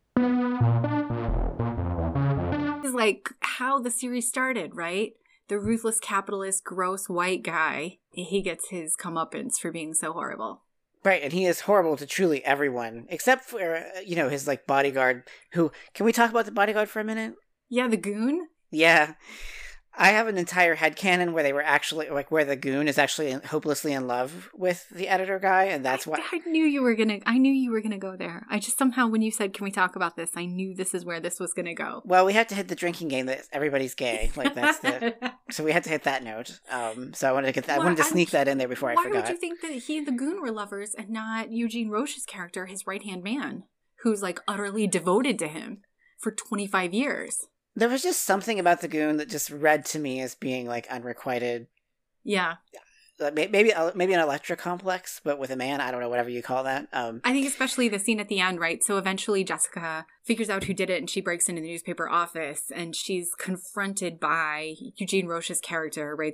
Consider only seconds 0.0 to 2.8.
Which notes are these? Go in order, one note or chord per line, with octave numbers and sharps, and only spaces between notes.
B3
A#2
D4
A#2
E1
A#2
F2
E2
C#3
F2
D4